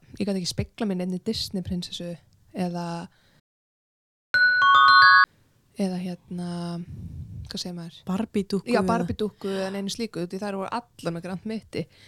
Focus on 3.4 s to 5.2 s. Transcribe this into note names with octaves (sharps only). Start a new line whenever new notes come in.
F#6
C#6
D#6
F#6
G#6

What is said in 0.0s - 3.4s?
ég gæti ekki spekla minn enni Disney prinsessu eða,